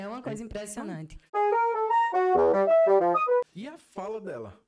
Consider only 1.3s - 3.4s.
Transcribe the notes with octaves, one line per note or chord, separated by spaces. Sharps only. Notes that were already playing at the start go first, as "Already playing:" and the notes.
G#4
A#4
A4
A#5
F#4
E2
G3
E5
G3
F3
D#6
B4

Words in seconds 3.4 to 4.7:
E a fala dela?